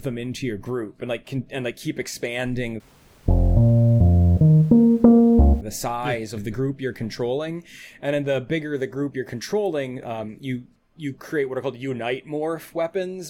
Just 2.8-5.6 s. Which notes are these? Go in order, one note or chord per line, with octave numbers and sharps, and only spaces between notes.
F1
A#2
F2
D#3
A#3
A#3
C#2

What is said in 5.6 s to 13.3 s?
the size of the group you're controlling. And then the bigger the group you're controlling, um, you you create what are called unite morph weapons